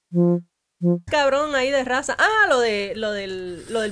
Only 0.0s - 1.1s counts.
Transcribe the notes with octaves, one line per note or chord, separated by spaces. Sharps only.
F3
F3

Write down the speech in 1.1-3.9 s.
cabrón ahí de raza. Ah, lo de lo del lo del